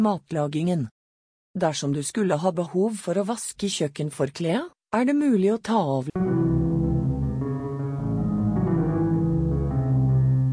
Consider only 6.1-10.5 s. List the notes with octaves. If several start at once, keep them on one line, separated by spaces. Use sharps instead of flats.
F#3
C3 E3
C#2
C#2
C3
C#2
C3
C#3
C#3
C#3
A1
G#2
A1
C#3 F#3
E3
G#1 D#3
E3
G#1
C#3
C#2
C#3
C3
C2
C3